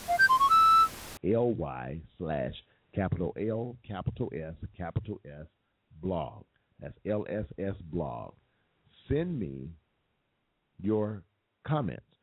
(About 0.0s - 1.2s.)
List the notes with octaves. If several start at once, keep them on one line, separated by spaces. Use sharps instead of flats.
F5
G6
C6
C#6
E6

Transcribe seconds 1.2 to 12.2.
L-Y slash capital L, capital S, capital S, blog. That's LSS blog. Send me your comments.